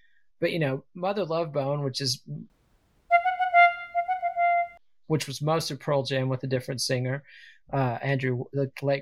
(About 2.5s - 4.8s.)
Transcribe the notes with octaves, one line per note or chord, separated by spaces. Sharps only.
F5
F#5
F#5
F5
F5
F#5
F5
F5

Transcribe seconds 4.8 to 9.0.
which was most of Pearl Jam with a different singer, uh, Andrew, the late